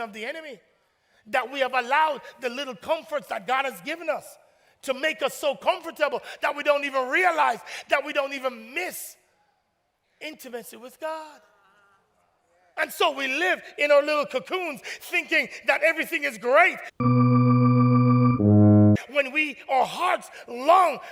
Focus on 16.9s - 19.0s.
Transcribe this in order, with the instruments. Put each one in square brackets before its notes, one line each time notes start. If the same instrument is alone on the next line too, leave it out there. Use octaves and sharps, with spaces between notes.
[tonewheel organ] B2 B3 D6
[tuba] G#2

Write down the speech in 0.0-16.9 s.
of the enemy that we have allowed the little comforts that God has given us to make us so comfortable that we don't even realize that we don't even miss intimacy with God. And so we live in our little cocoons thinking that everything is great